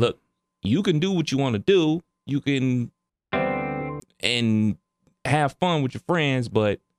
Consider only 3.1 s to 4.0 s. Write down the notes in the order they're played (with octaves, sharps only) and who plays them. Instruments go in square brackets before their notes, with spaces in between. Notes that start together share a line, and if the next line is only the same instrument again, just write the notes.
[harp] D2 E3 [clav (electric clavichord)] G3 B3 [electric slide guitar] C4 [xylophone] C5 E5